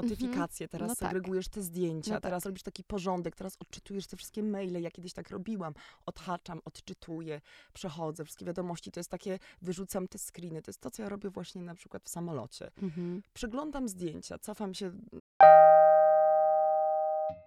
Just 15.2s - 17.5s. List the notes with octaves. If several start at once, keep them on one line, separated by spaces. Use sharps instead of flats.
D#5 G5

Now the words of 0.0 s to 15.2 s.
notyfikacje, teraz no tak. segregujesz te zdjęcia, no teraz tak. robisz taki porządek, teraz odczytujesz te wszystkie maile, ja kiedyś tak robiłam. Odhaczam, odczytuję, przechodzę, wszystkie wiadomości. To jest takie, wyrzucam te screeny. To jest to, co ja robię właśnie na przykład w samolocie. Mhm. Przeglądam zdjęcia, cofam się,